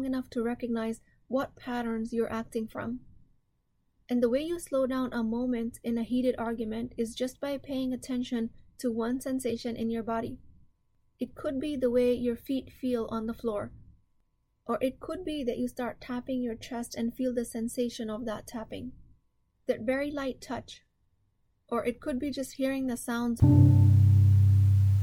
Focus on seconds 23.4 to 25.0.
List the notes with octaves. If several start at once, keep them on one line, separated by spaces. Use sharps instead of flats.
G2 C3 D4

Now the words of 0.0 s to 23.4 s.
enough to recognize what patterns you're acting from. And the way you slow down a moment in a heated argument is just by paying attention to one sensation in your body. It could be the way your feet feel on the floor, or it could be that you start tapping your chest and feel the sensation of that tapping, that very light touch, or it could be just hearing the sounds